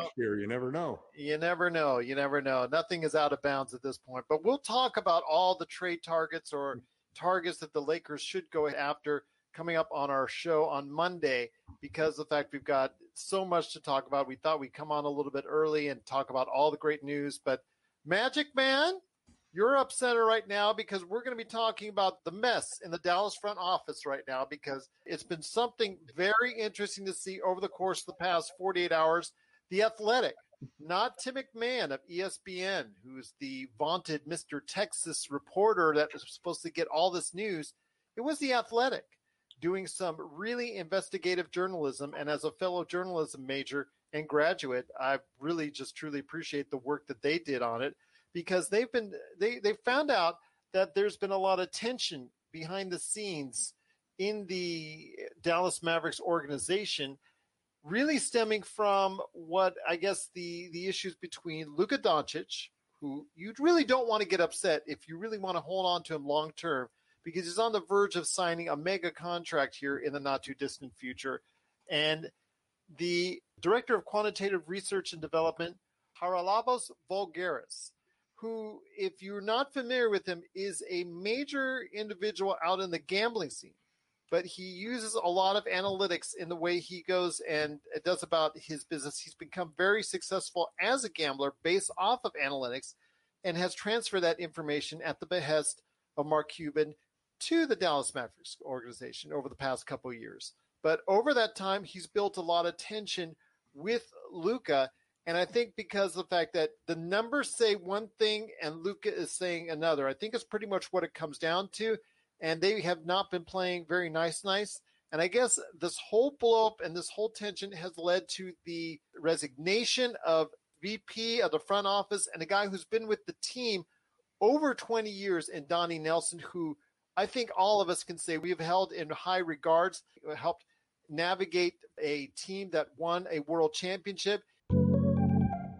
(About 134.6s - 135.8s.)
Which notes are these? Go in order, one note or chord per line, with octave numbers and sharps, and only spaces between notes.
F#2 C#3 F#3 A3 B4
C#5
G5
G5
G5
F5